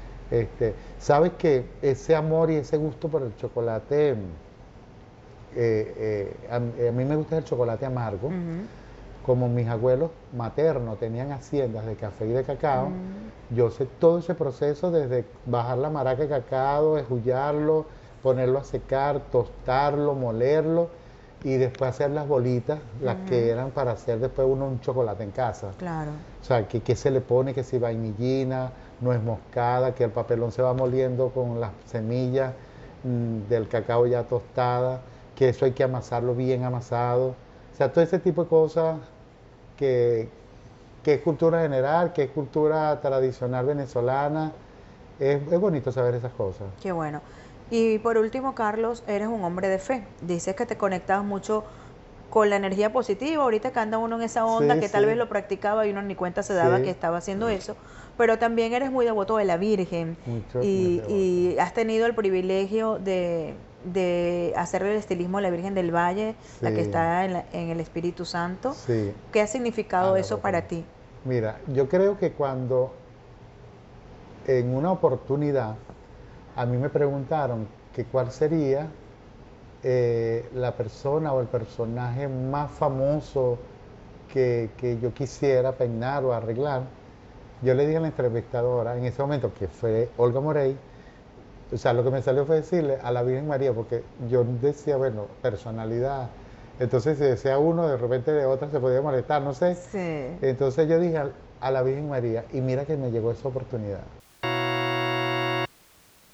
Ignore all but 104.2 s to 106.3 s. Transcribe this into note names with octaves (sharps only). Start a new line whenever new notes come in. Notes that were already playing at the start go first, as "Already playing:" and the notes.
B2 E4 F#4 C#5 F5 A#5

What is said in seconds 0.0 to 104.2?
Este, Sabes que ese amor y ese gusto por el chocolate, eh, eh, a, mí me gusta el chocolate amargo. Como mis abuelos maternos tenían haciendas de café y de cacao, yo sé todo ese proceso desde bajar la maraca de cacao, esjullarlo, ponerlo a secar, tostarlo, molerlo y después hacer las bolitas, las que eran para hacer después uno un chocolate en casa. Claro. O sea, que, se le pone, que si vainillina, nuez moscada, que el papelón se va moliendo con las semillas mm, del cacao ya tostada, que eso hay que amasarlo bien amasado. O sea, todo ese tipo de cosas que, que es cultura general, que es cultura tradicional venezolana. Es, es bonito saber esas cosas. Qué bueno. Y por último, Carlos, eres un hombre de fe. Dices que te conectabas mucho con la energía positiva. Ahorita que anda uno en esa onda que tal vez lo practicaba y uno ni cuenta se daba que estaba haciendo eso. Pero también eres muy devoto de la Virgen. y, has tenido el privilegio de, de hacer el estilismo de la Virgen del Valle, la que está en, el Espíritu Santo. ¿Qué ha significado ah, eso para ti? Mira, yo creo que cuando en una oportunidad a mí me preguntaron que cuál sería eh, la persona o el personaje más famoso que, yo quisiera peinar o arreglar. Yo le dije a la entrevistadora en ese momento, que fue Olga Morey, o sea, lo que me salió fue decirle a la Virgen María, porque yo decía, bueno, personalidad. Entonces, si decía uno, de repente de otra se podía molestar, no sé. Entonces yo dije a la Virgen María, y mira que me llegó esa oportunidad.